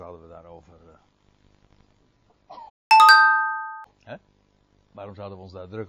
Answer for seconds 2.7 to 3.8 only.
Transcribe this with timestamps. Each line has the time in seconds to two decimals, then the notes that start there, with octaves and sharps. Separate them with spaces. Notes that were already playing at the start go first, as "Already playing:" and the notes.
2.91 A5
3.00 D#6
3.09 G6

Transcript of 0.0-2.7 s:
zouden we daarover. eh,